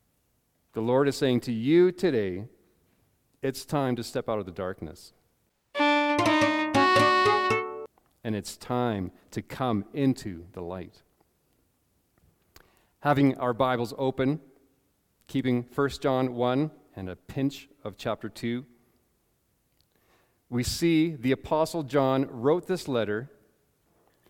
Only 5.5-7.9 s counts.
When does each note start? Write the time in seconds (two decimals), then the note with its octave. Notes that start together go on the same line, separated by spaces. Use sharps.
5.76 D4
6.19 F4
6.25 D#4 E4
6.41 D4
6.75 C#4 F#4
6.96 C#4
6.99 D4
7.26 G#4
7.50 A4